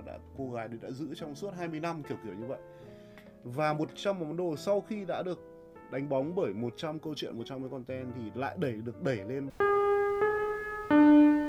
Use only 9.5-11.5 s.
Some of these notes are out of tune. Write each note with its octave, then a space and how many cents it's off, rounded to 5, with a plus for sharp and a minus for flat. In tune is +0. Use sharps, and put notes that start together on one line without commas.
G#4 -45
G#4 +25
D4 +20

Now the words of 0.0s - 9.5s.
đã cô gái đấy đã giữ trong suốt 20 năm kiểu kiểu như vậy. Và 100 món đồ sau khi đã được đánh bóng bởi 100 câu chuyện 100 cái content thì lại đẩy được đẩy lên